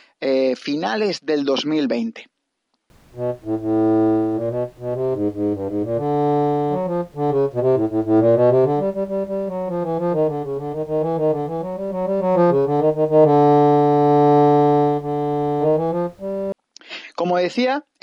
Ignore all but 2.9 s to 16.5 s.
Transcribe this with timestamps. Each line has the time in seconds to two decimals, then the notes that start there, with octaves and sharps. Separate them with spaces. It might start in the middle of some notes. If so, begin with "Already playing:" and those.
3.15 B2
3.44 A2
3.59 A2
4.33 A#2
4.48 B2
4.78 B2
4.93 C3
5.13 G#2
5.32 G#2
5.52 G2
5.67 G#2
5.81 A#2
5.97 D3
6.71 F#3
6.85 F3
7.15 D3
7.30 C#3
7.54 B2
7.60 C3
7.74 A2
7.89 A2
8.04 A2
8.19 A#2
8.34 B2
8.49 C3
8.63 D3
8.78 G3
8.94 G3
9.08 G3
9.27 G3
9.47 F#3
9.67 F3
9.82 E3
9.97 F3
10.11 D#3
10.27 D3
10.41 C#3
10.56 D3
10.71 D#3
10.86 D#3
11.01 E3
11.16 D#3
11.30 D3
11.46 E3
11.60 F#3
11.75 G3
11.90 F#3
12.04 G3
12.20 F#3
12.34 F3
12.49 C#3
12.64 D3
12.79 D#3
12.93 D#3
13.08 D#3
13.23 D3
15.01 D3
15.60 D#3
15.75 E3
15.90 F3
16.20 G3